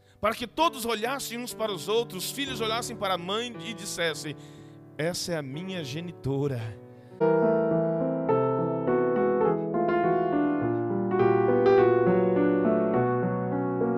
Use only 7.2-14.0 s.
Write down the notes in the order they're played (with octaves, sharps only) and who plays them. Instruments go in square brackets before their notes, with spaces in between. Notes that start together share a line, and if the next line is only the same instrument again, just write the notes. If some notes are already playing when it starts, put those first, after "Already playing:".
Already playing: [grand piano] E3 G3 A#4
A3
E3
C4
C3 A4
E3
B3 F#4
G#3 F#4
A4
E3 G#4
A3 F4
F4
E3 F#4
D4
A#2
G3
F#4
A#2 G4
B3
G4
A#2 F#4
F#3
D4
A3
B2 F#4
F#3
C#4
A#3